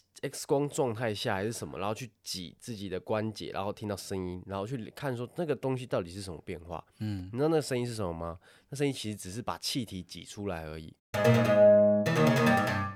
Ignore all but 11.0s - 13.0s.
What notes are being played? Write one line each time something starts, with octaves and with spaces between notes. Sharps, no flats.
G#2 G#3
A#2 A#3
G#2 G#3
G#2 G#3
E2 E3
D#2 D#3
C#3
D#2 D#3
G2 G3
G#2
G2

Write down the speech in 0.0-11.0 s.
X 光状态下还是什么，然后去挤自己的关节，然后听到声音，然后去看说那个东西到底是什么变化。嗯，你知道那个声音是什么吗？那声音其实只是把气体挤出来而已。